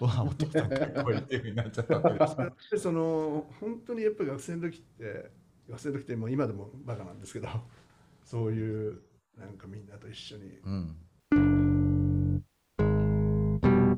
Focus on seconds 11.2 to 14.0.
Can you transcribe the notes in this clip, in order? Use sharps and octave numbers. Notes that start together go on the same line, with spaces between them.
F#1 D4
G#1 G#3
F1 B2 G3